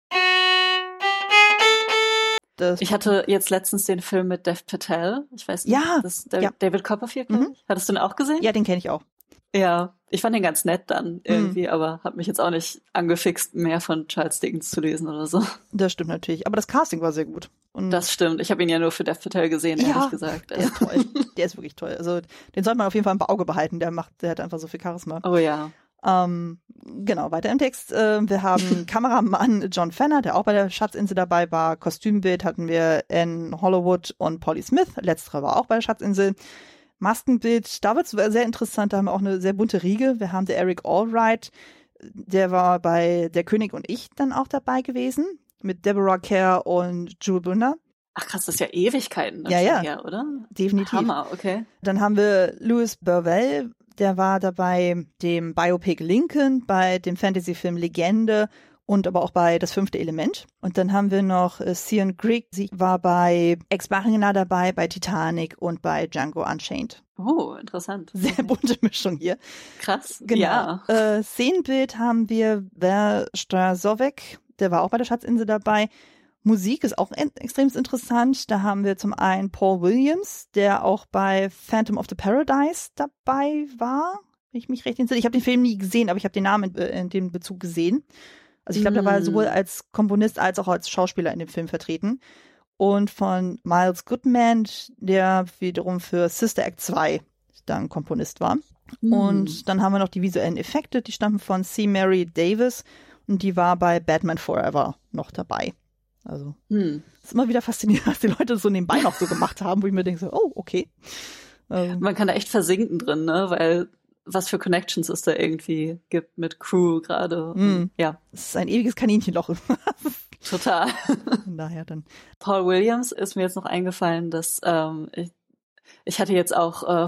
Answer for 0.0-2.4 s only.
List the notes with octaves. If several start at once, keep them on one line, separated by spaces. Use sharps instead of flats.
F#4
G4
G#4
A4
A4